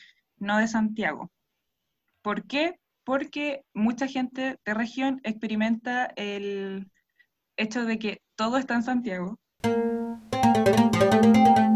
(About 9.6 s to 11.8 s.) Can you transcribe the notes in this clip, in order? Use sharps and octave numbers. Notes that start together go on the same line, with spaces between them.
A#3
C4
A#3
A3
G3
A3
A#3
F3
G3
A3
A#3
C4
A#3
A3